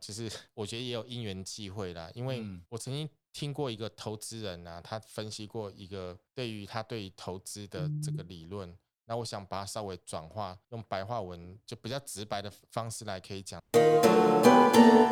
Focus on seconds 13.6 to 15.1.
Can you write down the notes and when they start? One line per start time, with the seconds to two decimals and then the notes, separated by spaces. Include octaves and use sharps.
13.74 D#3 F4
14.03 D3 F3 F#3 A3
14.43 G#3 B3 G4 B4
14.73 D2 A#3 B3 A4 A#5